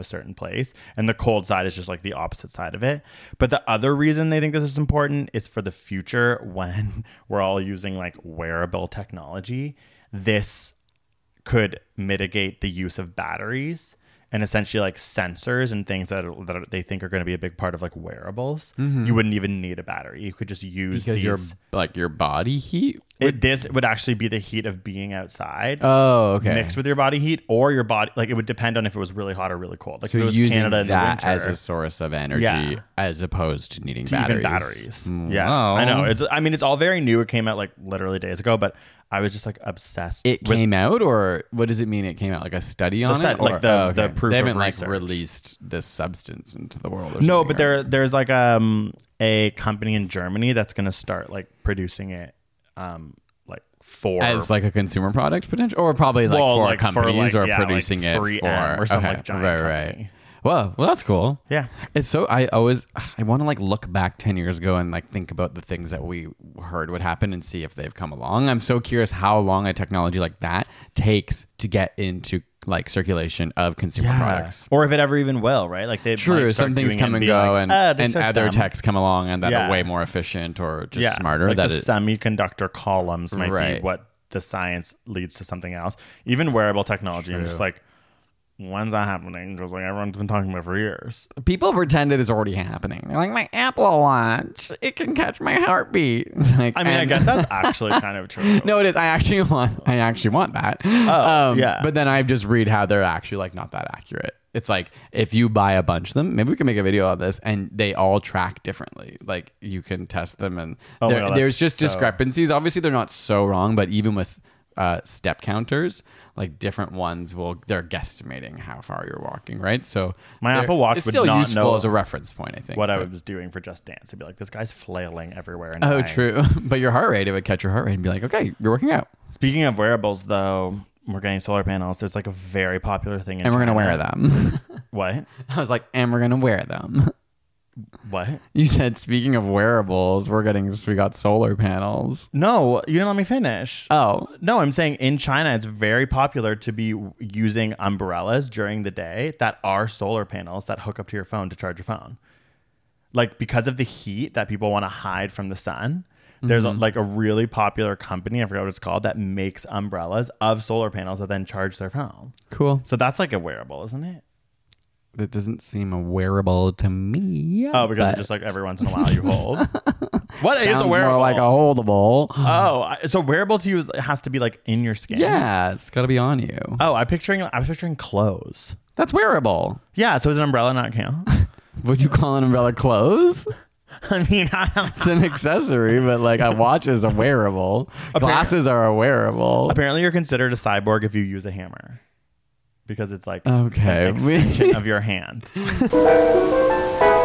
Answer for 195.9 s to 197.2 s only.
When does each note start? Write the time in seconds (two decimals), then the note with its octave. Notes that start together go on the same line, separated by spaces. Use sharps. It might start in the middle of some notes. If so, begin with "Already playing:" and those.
195.93 D#4 B4
196.05 A#4 E5 F#5 G5
196.34 F#4
196.52 C5
196.70 A5
197.01 G#4 B4 E5 F#5 G#5 B5